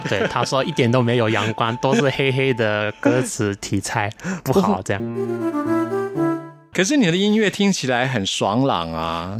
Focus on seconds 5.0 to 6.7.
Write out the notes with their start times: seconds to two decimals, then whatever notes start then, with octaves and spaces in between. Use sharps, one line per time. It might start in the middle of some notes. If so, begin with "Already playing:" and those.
Already playing: A#2
5.15 G4
5.27 F4
5.40 E4
5.52 D4
5.65 A#2 E4
5.90 G4
6.15 D3 E4